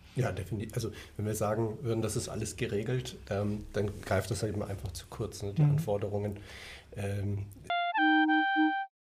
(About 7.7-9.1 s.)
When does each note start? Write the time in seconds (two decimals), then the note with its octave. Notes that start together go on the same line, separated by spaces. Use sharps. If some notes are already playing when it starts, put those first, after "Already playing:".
Already playing: F5
7.93 A5
7.98 D#4 G5
8.28 G5
8.56 D#4